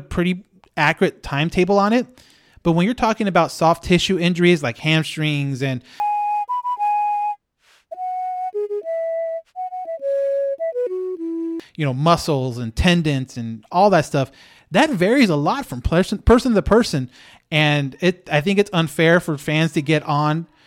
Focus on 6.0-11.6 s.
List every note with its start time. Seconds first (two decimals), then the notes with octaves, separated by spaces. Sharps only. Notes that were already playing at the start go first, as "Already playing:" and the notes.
Already playing: G#5
6.49 B5
6.64 B5
6.78 G#5
7.92 E5
7.96 F#5
8.54 G#4
8.69 G#4
8.84 E5
9.56 F#5
9.71 F#5
9.86 E5
10.01 C#5
10.59 E5
10.74 B4
10.89 F#4
11.18 E4